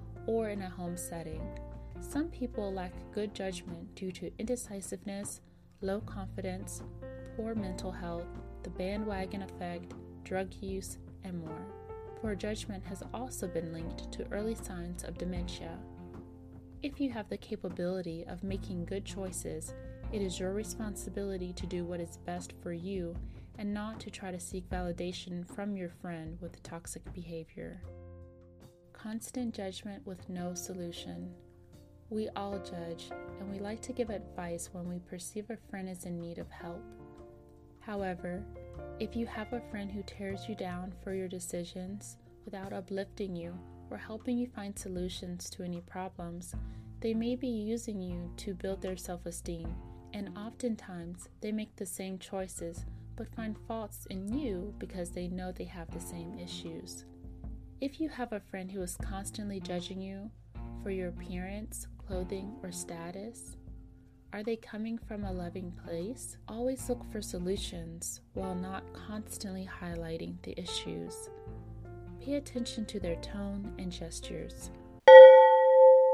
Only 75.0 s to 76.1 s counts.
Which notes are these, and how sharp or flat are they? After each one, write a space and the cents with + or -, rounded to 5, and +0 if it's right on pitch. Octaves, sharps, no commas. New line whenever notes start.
C5 +0 A5 +0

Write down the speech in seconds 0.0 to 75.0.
or in a home setting. Some people lack good judgment due to indecisiveness, low confidence, poor mental health, the bandwagon effect, drug use, and more. Poor judgment has also been linked to early signs of dementia. If you have the capability of making good choices, it is your responsibility to do what is best for you and not to try to seek validation from your friend with toxic behavior. Constant judgment with no solution. We all judge, and we like to give advice when we perceive a friend is in need of help. However, if you have a friend who tears you down for your decisions without uplifting you or helping you find solutions to any problems, they may be using you to build their self esteem, and oftentimes they make the same choices but find faults in you because they know they have the same issues. If you have a friend who is constantly judging you for your appearance, clothing, or status, are they coming from a loving place? Always look for solutions while not constantly highlighting the issues. Pay attention to their tone and gestures.